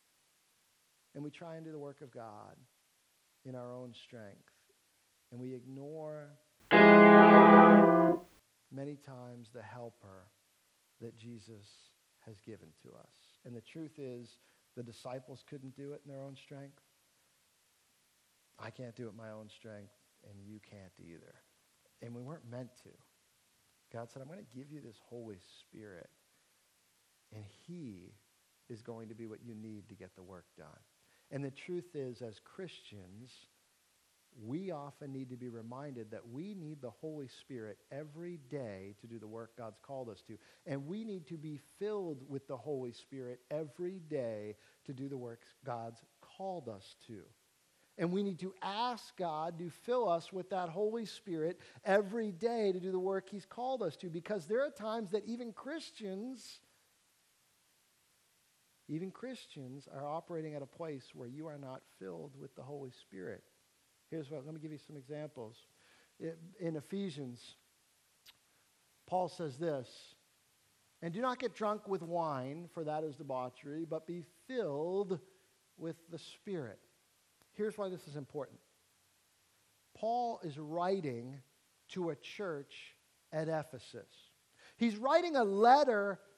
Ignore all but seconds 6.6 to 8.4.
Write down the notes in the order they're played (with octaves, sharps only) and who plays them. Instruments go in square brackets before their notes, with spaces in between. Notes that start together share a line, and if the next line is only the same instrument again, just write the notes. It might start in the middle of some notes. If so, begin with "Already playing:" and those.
[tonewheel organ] F3 E4 F4 [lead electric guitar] G#3 [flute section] G4 B4